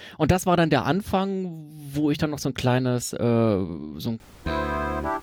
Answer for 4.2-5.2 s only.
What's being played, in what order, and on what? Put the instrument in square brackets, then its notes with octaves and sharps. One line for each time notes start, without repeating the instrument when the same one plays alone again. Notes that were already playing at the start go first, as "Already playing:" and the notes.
[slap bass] D2 [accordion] B3 E4 C5
[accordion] D4 E4 G4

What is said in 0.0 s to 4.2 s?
Und das war dann der Anfang, wo ich dann noch so ein kleines, äh, so,